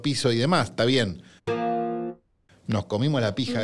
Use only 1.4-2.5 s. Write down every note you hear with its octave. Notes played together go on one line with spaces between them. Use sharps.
E3 F3 A#3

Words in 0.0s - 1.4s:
piso y demás. Está bien.